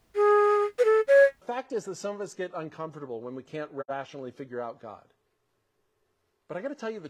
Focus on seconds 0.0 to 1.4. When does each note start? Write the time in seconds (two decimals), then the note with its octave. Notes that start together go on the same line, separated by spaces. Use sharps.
0.16 G#4
0.79 B4
0.85 A4
1.08 C#5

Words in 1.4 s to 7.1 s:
fact is that some of us get uncomfortable when we can't rationally figure out God. But I got to tell you the